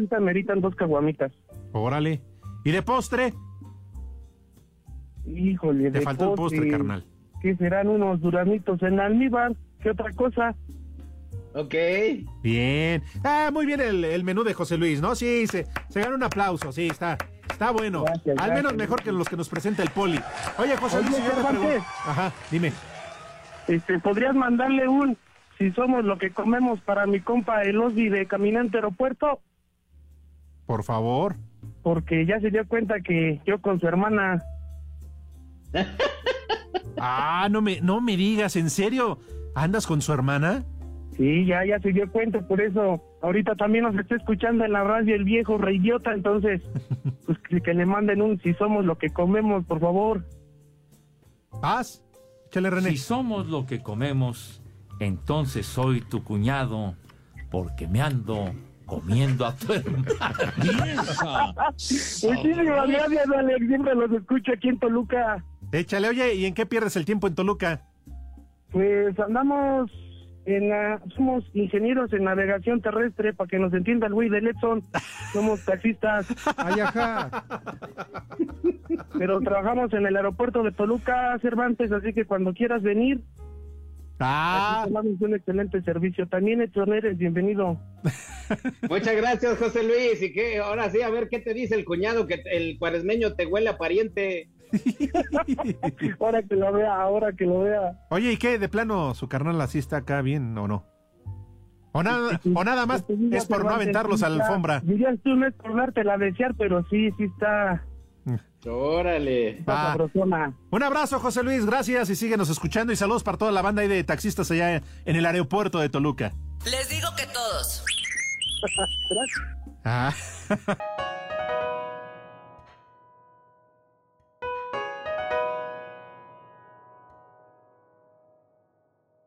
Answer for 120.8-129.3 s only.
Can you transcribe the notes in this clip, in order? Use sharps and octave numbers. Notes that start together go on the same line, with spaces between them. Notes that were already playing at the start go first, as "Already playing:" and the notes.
Already playing: D#5 G#5
C#5 F#5
D#5
F#5
B4 D#5
B4
B4
G#4 C#5
D#5
F#5
B4 D#5